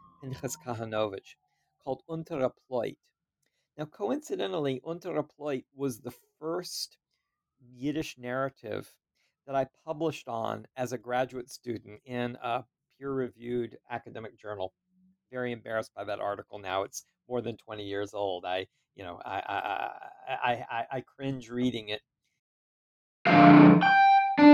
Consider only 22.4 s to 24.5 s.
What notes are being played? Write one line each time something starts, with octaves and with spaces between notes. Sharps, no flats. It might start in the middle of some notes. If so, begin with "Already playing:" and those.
D3 F3 G#3 F5
G5
D4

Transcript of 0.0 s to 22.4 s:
Pinchas Kahanovich, called Untere Pleut. Now, coincidentally, Untere Pleut was the first Yiddish narrative that I published on as a graduate student in a peer reviewed academic journal. Very embarrassed by that article now. It's more than 20 years old. I, you know, I, I, I, I, I cringe reading it.